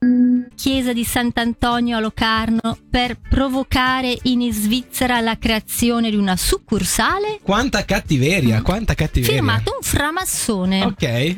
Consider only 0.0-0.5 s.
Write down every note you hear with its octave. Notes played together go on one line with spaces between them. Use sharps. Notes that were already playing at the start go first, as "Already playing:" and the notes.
B3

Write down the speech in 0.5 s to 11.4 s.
chiesa di Sant'Antonio a Locarno per provocare in Svizzera la creazione di una succursale? Quanta cattiveria, quanta cattiveria. Firmato un framassone. Ok.